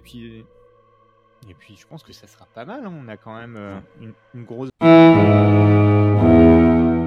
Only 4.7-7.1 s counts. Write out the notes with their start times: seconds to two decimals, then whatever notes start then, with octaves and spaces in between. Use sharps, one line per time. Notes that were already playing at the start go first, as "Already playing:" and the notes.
4.82 E3
5.16 G#2
6.17 E2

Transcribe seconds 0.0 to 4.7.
Et puis, et puis, je pense que ça sera pas mal. hein. On a quand même euh, une, une grosse